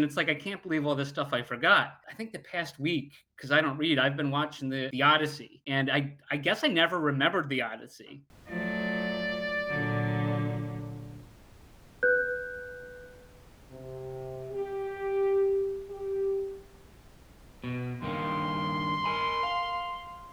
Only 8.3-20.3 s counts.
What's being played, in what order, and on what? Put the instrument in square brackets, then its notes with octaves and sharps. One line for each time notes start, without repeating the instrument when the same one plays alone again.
[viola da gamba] F3 F#3 A3 [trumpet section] D5
[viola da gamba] A#2 D3 F#3
[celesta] B4 F#6 G6
[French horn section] C3
G4
G4
[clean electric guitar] B2
[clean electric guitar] G2 D#3 A#3 [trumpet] C6
[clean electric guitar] A#4 G#5 B5
F5